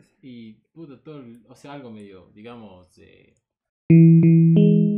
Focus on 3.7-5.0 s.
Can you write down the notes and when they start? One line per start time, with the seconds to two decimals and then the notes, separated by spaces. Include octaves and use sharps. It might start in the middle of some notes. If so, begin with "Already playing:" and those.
3.90 E3
4.23 E3
4.56 G#3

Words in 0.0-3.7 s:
y puta todo, el- o sea, algo medio, digamos, eh,